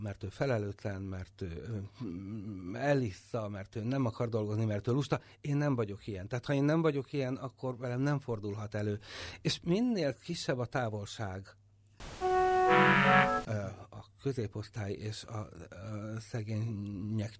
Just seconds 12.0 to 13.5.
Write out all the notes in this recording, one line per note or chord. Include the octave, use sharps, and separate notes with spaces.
F#4
C#3 F#3 G3 E4 B4
B3 A4 C#5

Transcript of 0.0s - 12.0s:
mert ő felelőtlen, mert ő elissza, mert ő nem akar dolgozni, mert ő lusta. Én nem vagyok ilyen. Tehát ha én nem vagyok ilyen, akkor velem nem fordulhat elő. És minél kisebb a távolság